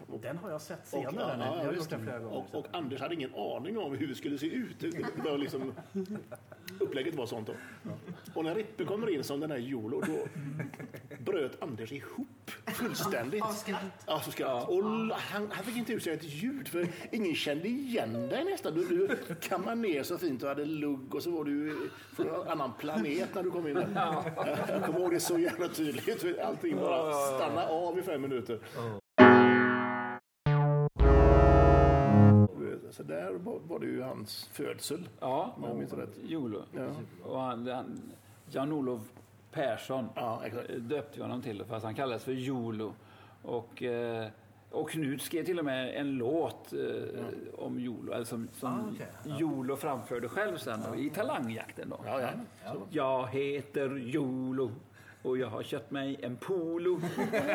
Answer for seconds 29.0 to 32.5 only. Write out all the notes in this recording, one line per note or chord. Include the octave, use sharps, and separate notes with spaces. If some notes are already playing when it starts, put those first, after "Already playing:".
G#2 B2 D#5
D3
A#1 D#2 C#3 E4
G#2